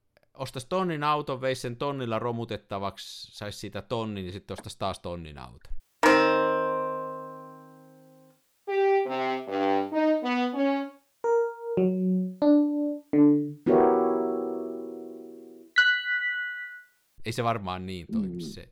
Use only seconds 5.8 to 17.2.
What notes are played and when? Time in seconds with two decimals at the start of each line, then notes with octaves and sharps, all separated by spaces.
6.03 D#3 C4
8.68 G4
9.06 C3
9.48 G2
9.92 D#4
10.22 B3
10.54 C#4
11.24 A#4
11.77 F#3
12.42 D4
13.13 D3
13.66 B3 E4 F#4 G4 A#4 C#5
15.76 F#6 B6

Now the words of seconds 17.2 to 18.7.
Ei se varmaan niin toimi mm, se.